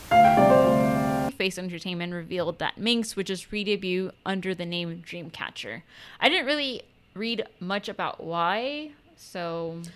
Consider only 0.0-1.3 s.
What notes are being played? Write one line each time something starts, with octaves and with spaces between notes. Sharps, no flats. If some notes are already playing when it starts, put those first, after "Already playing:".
D2 F5
G5
C3 G3 D5
C5
D2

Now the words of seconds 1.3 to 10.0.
Face Entertainment revealed that Minx would just re-debut under the name Dreamcatcher. I didn't really read much about why. So